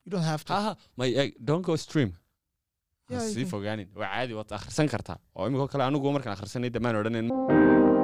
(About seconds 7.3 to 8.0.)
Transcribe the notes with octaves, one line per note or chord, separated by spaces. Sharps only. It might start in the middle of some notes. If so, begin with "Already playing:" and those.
Already playing: C4
E2 D#3 G3 D#4